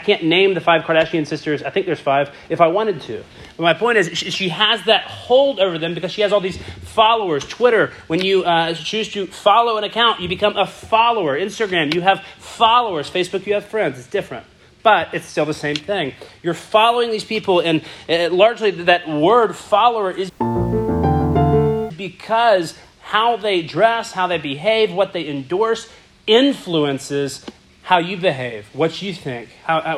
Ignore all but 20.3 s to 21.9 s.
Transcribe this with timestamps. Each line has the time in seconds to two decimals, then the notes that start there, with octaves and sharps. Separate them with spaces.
20.40 A#2 A5
20.56 A#1
20.72 A3
20.88 E2
21.03 D3 G5
21.20 E2
21.35 D3 F5
21.52 A3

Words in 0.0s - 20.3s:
can't name the five Kardashian sisters. I think there's five if I wanted to. But my point is, she, has that hold over them because she has all these followers. Twitter, when you uh, choose to follow an account, you become a follower. Instagram, you have followers. Facebook, you have friends. It's different. But it's still the same thing. You're following these people, and uh, largely that word follower is